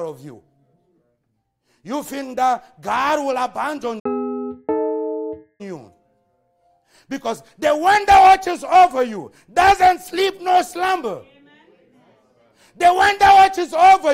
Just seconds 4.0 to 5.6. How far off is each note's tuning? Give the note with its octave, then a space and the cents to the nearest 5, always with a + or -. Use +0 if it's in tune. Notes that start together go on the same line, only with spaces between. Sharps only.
B3 +25 G#4 -20 E6 -35
D#4 +0 A4 +0 D#5 +10